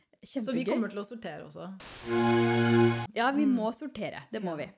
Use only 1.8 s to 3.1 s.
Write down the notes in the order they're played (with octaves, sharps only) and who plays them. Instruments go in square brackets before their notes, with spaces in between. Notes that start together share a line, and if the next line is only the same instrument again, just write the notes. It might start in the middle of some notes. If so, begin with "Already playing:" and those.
[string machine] A#2 F4 F#5 G#5